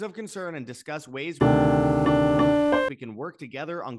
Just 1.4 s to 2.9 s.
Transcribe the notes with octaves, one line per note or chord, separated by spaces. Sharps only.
D2 C3 D#3 D4
D4
D4
C5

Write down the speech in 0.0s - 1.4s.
of concern, and discuss ways